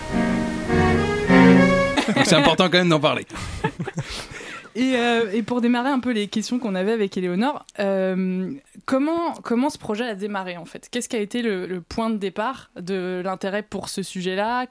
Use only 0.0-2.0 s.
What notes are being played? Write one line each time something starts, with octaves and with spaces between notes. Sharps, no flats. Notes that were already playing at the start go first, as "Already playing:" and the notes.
Already playing: D#4
C3 F#3 A#3
F2 D#3 A#3 F#4
G#4
C3 F#3 C4 A#4
C#5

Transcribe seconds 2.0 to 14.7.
Donc c'est important quand même d'en parler. Et, euh, et, pour démarrer un peu les questions qu'on avait avec Éléonore, euh, comment, comment ce projet a démarré en fait? Qu'est-ce qui a été le, le, point de départ de l'intérêt pour ce sujet-là?